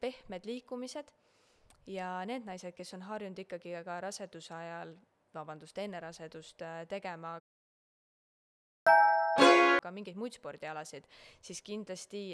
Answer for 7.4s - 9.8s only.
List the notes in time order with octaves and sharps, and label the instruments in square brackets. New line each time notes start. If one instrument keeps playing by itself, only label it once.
[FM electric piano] E5 [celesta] G#5 A#5 G6
[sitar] C#4 G#4 B4 [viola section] F4 C#5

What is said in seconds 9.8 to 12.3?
ka mingeid muid spordialasid, siis kindlasti